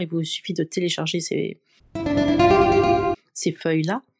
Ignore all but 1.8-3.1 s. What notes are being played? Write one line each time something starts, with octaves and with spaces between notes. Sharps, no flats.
E4
D4
D4
E4
F4
G4
F4
G4
F4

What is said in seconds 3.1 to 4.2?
ces feuilles-là